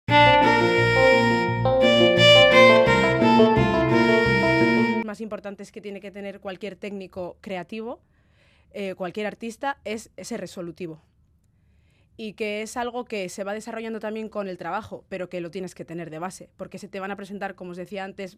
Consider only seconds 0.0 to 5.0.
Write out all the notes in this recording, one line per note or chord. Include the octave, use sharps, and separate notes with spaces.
A#1 D4
C4
A#2 A#4
F3
A#1
C4
A#2
F3
A#1
C4
A#2 D5
F3
A#1 D5
C4
A#2 C5
A3
C2 A#4
E4
A#2 A4
A3
C2 F4
E4
A#2 A#4
A3
C2
E4
A#2
A3